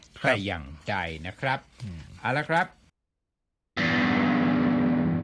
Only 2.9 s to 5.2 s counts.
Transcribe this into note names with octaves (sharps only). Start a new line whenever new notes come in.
E2 G2